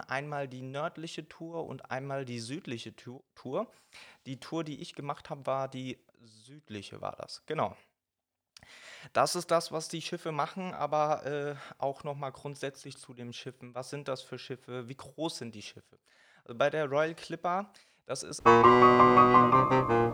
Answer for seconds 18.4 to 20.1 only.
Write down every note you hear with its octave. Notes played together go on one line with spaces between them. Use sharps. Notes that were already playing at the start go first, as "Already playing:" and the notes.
A#2 B5 C#6
B2 C6 D6
C#6 D#6
C6 D6
C#6 D#6
C6 D6
C3 C6 D6
C3
A#2